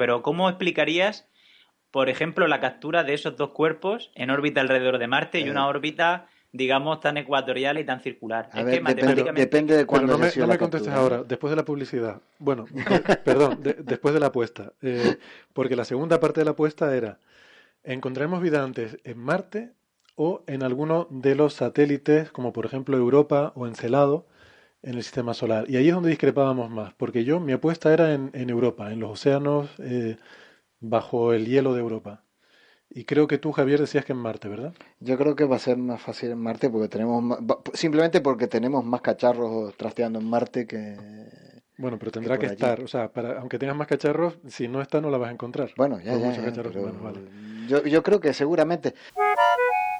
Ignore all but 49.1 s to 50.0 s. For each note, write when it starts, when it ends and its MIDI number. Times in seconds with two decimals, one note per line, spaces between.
49.16 49.36 68
49.16 49.36 78
49.36 49.53 74
49.36 49.53 77
49.36 49.53 82
49.36 49.53 83
49.55 49.66 71
49.70 49.95 78
49.70 49.95 80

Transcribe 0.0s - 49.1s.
pero ¿cómo explicarías, por ejemplo, la captura de esos dos cuerpos en órbita alrededor de Marte y una eh. órbita, digamos, tan ecuatorial y tan circular? es que depende, de cuándo no me, no me contestes ahora, después de la publicidad. Bueno, perdón, después de la apuesta. Eh, porque la segunda parte de la apuesta era, ¿encontraremos vida antes en Marte o en alguno de los satélites, como por ejemplo Europa o Encelado, en el sistema solar. Y ahí es donde discrepábamos más, porque yo, mi apuesta era en, Europa, en los océanos eh, bajo el hielo de Europa. Y creo que tú, Javier, decías que en Marte, ¿verdad? Yo creo que va a ser más fácil en Marte porque tenemos simplemente porque tenemos más cacharros trasteando en Marte que bueno, pero tendrá que, estar, o sea, para, aunque tengas más cacharros, si no está no la vas a encontrar. Bueno, ya, ya, yo, yo, creo que seguramente